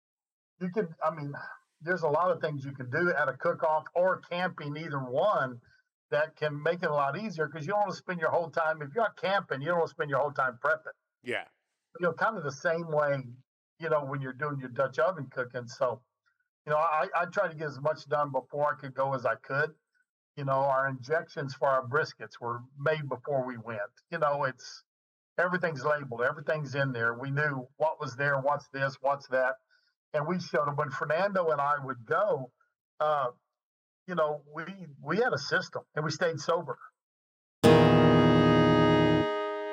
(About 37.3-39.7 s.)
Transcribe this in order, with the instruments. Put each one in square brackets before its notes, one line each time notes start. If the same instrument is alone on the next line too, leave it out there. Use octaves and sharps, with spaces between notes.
[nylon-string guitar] E2 A#2 D#3 [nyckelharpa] D#4 G#4